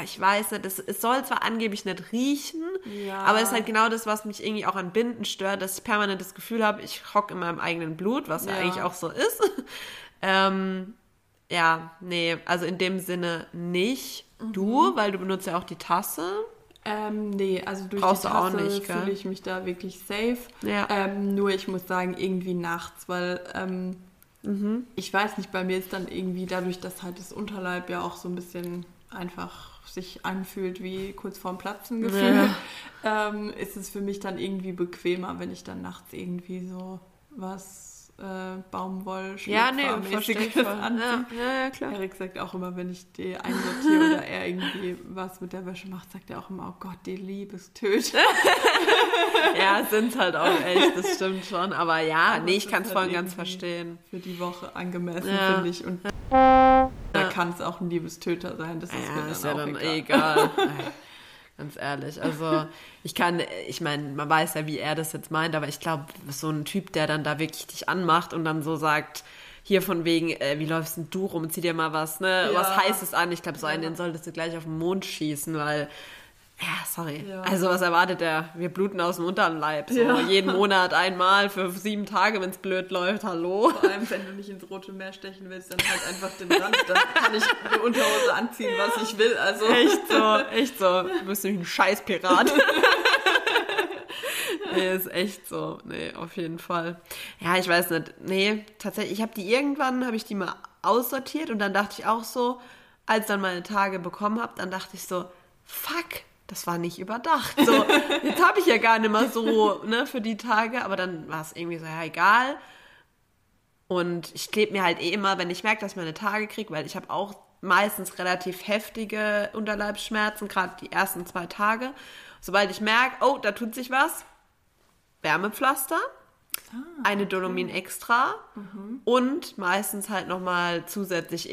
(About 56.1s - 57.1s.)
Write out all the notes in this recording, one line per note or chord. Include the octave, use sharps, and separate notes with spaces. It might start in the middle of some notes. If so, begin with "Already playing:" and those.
C4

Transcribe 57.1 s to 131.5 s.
da kann es auch ein Liebestöter sein. Das ist ja, mir dann ist ja dann egal. egal. Ganz ehrlich. Also ich kann, ich meine, man weiß ja, wie er das jetzt meint, aber ich glaube, so ein Typ, der dann da wirklich dich anmacht und dann so sagt, hier von wegen, äh, wie läufst denn du rum, zieh dir mal was, ne, ja. was Heißes an. Ich glaube, so einen, den solltest du gleich auf den Mond schießen, weil ja, sorry. Ja. Also was erwartet er? Wir bluten aus dem Unterleib. So ja. jeden Monat einmal für sieben Tage, wenn es blöd läuft. Hallo. Vor allem, wenn du nicht ins Rote Meer stechen willst, dann halt einfach den Rand. Dann kann ich eine Unterhose anziehen, was ich will. Also echt so, echt so. Du bist nämlich ein Scheißpirat. nee, ist echt so. Nee, auf jeden Fall. Ja, ich weiß nicht. Nee, tatsächlich, ich habe die irgendwann, habe ich die mal aussortiert und dann dachte ich auch so, als dann meine Tage bekommen habe, dann dachte ich so, fuck, das war nicht überdacht. So, jetzt habe ich ja gar nicht mehr so, ne, für die Tage, aber dann war es irgendwie so, ja, egal. Und ich klebe mir halt eh immer, wenn ich merke, dass ich meine Tage kriege, weil ich habe auch meistens relativ heftige Unterleibsschmerzen, gerade die ersten zwei Tage. Sobald ich merke, oh, da tut sich was, Wärmepflaster, ah, eine Dolomin okay. extra mhm. und meistens halt nochmal zusätzlich